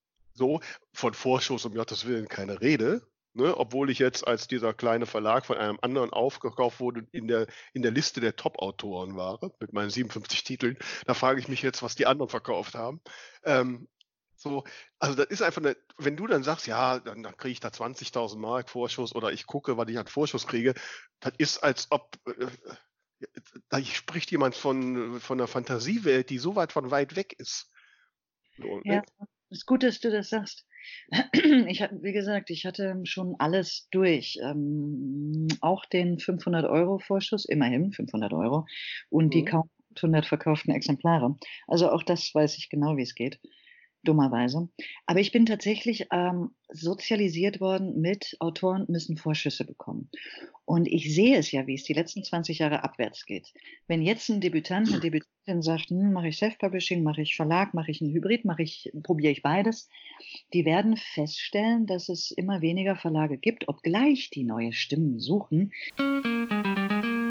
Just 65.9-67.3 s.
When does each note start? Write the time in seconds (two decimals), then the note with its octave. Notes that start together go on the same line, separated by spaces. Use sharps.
65.99 C#4
66.25 A#3
66.51 G#3
66.65 G3
66.77 G3
66.90 G#3
67.03 A#3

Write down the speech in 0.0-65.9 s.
so von Vorschuss um Gottes Willen keine Rede. Ne, obwohl ich jetzt als dieser kleine Verlag von einem anderen aufgekauft wurde, in der, in der Liste der Top-Autoren war, mit meinen 57 Titeln. Da frage ich mich jetzt, was die anderen verkauft haben. Ähm, so, also das ist einfach eine, wenn du dann sagst, ja, dann, dann kriege ich da 20.000 Mark Vorschuss oder ich gucke, was ich an Vorschuss kriege, das ist als ob, äh, da spricht jemand von, von einer Fantasiewelt, die so weit von weit weg ist. So, ja, ne? Ist gut, dass du das sagst. Ich hatte, wie gesagt, ich hatte schon alles durch. Ähm, auch den 500 Euro Vorschuss, immerhin 500 Euro, und mhm. die kaum 100 verkauften Exemplare. Also auch das weiß ich genau, wie es geht dummerweise. Aber ich bin tatsächlich ähm, sozialisiert worden mit Autoren müssen Vorschüsse bekommen. Und ich sehe es ja, wie es die letzten 20 Jahre abwärts geht. Wenn jetzt ein Debütant, eine Debütantin sagt, hm, mache ich Self-Publishing, mache ich Verlag, mache ich ein Hybrid, mache ich, probiere ich beides, die werden feststellen, dass es immer weniger Verlage gibt, obgleich die neue Stimmen suchen,